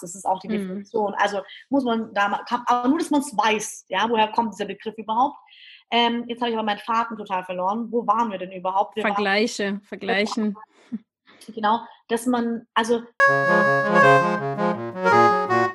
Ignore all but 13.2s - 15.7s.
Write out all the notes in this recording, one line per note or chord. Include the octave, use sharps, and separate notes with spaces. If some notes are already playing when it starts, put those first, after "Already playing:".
Already playing: C#5
C#3
F3 G#3
C#3
G#3
F3
C#5
C#3 C5
F3 G#3
C#3
F3 G#3
A#2
F#3
A#4
A#2 G#4
F#3
A#2 F#4